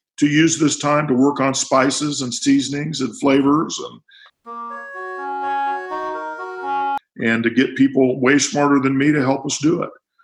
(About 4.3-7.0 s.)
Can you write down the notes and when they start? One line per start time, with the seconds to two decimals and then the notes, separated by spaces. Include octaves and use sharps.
4.46 A#3
4.70 C#5
4.95 F#4
5.18 C#4
5.43 C#5
5.66 F#4
5.91 D#4
6.14 A#4
6.38 F#4
6.62 C#4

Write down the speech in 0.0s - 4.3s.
to use this time to work on spices and seasonings and flavors and